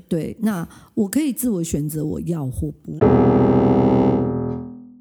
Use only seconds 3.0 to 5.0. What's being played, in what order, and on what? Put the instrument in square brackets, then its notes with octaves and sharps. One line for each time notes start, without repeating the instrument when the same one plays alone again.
[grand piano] E1 [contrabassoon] C2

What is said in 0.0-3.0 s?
对，那我可以自我选择我要或不要。